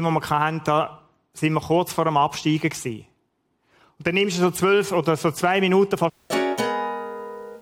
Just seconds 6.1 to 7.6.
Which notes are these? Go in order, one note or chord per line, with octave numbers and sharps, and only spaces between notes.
C#4 F#4 G#4 A#4 D5 E5
G#3 B3 G#4 A#4